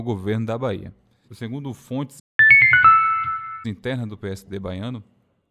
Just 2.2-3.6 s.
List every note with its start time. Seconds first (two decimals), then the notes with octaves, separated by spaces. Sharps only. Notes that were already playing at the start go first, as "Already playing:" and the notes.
2.39 A6
2.51 C#7
2.62 C7
2.73 F#6
2.84 E6